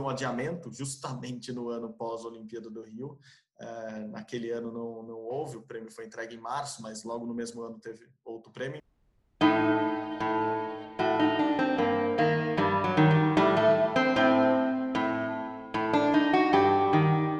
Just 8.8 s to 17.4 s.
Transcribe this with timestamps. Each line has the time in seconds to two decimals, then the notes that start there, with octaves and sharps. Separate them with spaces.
9.41 A2 D#4
10.20 A2
10.99 A2 F#4
11.19 D#4
11.39 D4
11.59 C4
11.78 G2 A#3
12.18 D#3 A#3
12.57 G2 G3
12.84 F#3
12.97 D#3
13.11 G3
13.37 A2 G3
13.57 A3
13.96 C4
14.16 A2 C4
14.95 A2
15.74 A2
15.93 D4
16.14 D#4
16.33 F#4
16.53 G2 G4
16.93 D#3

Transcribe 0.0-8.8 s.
um adiamento, justamente no ano pós-Olimpíada do Rio. É, naquele ano não, não houve, o prêmio foi entregue em março, mas logo no mesmo ano teve outro prêmio,